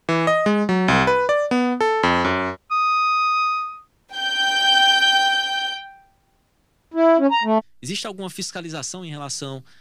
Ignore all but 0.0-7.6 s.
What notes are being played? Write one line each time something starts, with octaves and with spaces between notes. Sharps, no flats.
E3
D#5
G#3
F#3
C2
B4
D5
B3
A4
F2
F#2
D#6
G5 G6
E4
C#4
A#5
A3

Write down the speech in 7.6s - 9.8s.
existe alguma fiscalização em relação